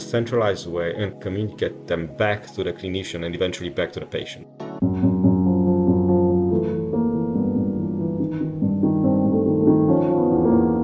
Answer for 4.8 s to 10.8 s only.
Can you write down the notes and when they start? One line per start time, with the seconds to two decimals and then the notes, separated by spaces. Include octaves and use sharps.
4.82 F#2
5.03 F#2
5.24 F#2
5.45 F3
5.66 F3
5.88 F#2
6.08 F3
6.30 F3
6.51 E3 A3
6.72 E3
6.93 E3 A#3
7.14 E3
7.35 G2 B3
7.56 G2
7.78 E3
7.99 E3
8.20 D#3
8.41 D#3
8.62 G2
8.83 D#3
9.04 G2 C4
9.25 G2
9.32 A3
9.47 D#3
9.60 A3
9.67 D#3
9.88 F3 C#4
10.09 F3
10.17 B3
10.31 E2
10.45 A#3
10.51 E2